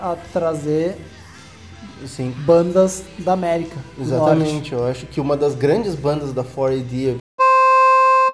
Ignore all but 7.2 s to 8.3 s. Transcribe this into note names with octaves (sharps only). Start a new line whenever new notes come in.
C5